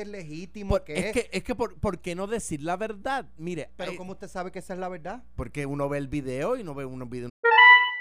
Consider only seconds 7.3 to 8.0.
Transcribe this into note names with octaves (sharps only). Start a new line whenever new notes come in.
A#4
A5
B5